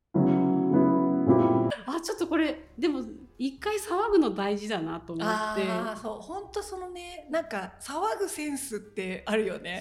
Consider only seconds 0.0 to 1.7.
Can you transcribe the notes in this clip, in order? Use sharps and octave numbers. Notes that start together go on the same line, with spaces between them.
C#3 F#3 B3 E4
C#3 F#3 B3 E4
A#2 G3 C4 E4 G4